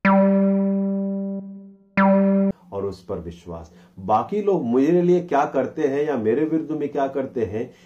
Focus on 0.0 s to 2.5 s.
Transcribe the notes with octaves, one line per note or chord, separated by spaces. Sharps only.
G3
G3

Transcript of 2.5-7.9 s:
और उस पर विश्वास। बाकी लोग मेरे लिए क्या करते हैं या मेरे विरुद्ध में क्या करते हैं,